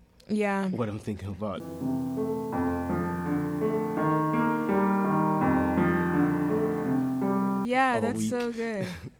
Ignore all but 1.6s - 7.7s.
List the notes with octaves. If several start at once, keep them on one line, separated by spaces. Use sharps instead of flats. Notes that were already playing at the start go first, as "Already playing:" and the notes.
Already playing: F2 E3
C3
A3
F2
F3
D3
A3
D#3
A#3
G3
D#3
F2
F3
D3
A3
C3
G3